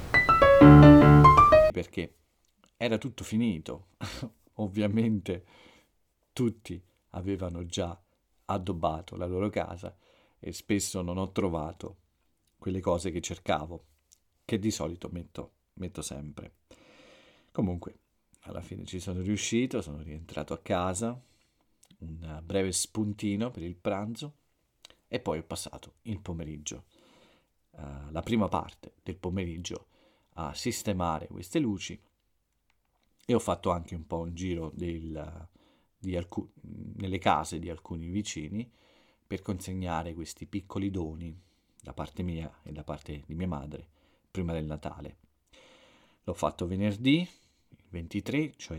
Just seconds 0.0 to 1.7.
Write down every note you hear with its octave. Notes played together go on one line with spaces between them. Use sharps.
B6
E6
C#5
D2
D4
D2
C6
D6
D#5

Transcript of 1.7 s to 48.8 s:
perché era tutto finito. Ovviamente tutti avevano già addobbato la loro casa e spesso non ho trovato quelle cose che cercavo, che di solito metto, metto sempre. Comunque, alla fine ci sono riuscito, sono rientrato a casa, un breve spuntino per il pranzo e poi ho passato il pomeriggio, uh, la prima parte del pomeriggio a sistemare queste luci e ho fatto anche un po' un giro del, alcu- nelle case di alcuni vicini per consegnare questi piccoli doni da parte mia e da parte di mia madre prima del Natale. L'ho fatto venerdì, il 23, cioè